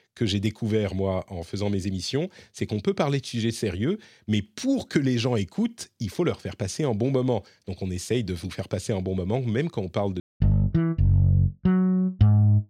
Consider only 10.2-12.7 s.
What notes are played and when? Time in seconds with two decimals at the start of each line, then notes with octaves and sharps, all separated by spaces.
10.42 G1
10.75 E3
10.98 F#1
11.65 F#3
12.21 G#2